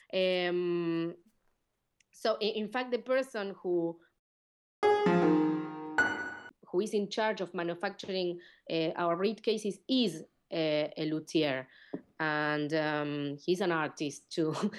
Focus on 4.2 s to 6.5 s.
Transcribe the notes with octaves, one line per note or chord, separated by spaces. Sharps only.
G#4
F3
D#3
F#6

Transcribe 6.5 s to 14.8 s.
who is in charge of manufacturing uh, our reed cases is a, a luthier. And um, he's an artist too.